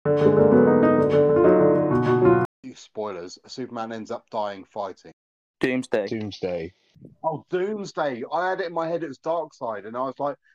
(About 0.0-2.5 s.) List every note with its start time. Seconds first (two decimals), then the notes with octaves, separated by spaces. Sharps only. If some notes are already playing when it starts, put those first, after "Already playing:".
0.05 D3
0.21 D3 G#3
0.37 D3 A#3
0.52 F#3 B3
0.67 D#4
0.83 D#4
0.98 D3
1.13 D3
1.29 D3
1.36 F4
1.44 F#3 D#4
1.59 D3
1.75 D3
1.91 B2
2.06 B2
2.21 F#3 F4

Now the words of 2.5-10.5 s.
spoilers: Superman ends up dying fighting. Doomsday. Doomsday. Oh, Doomsday! I had it in my head. It was Darkseid, and I was like,